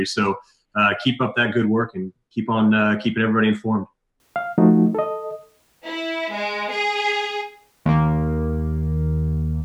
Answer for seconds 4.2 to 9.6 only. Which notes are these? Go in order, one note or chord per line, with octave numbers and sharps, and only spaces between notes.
F5
F3 A3 D#4 F4 F#4
A4 D#5
E4
G#3
G#4
D#2 A#3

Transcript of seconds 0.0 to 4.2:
So uh, keep up that good work and keep on uh, keeping everybody informed.